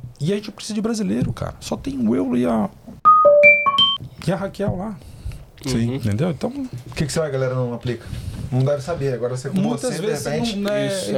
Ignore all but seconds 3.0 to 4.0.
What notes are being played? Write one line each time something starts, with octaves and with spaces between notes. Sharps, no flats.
D#6
D5
D7
C#6
G7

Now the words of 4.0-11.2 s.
e a Raquel lá. Sim. Entendeu? Então, O que, que será que a galera não aplica? Não deve saber. Agora você com muitas você, vezes de repente, não, né, isso, é.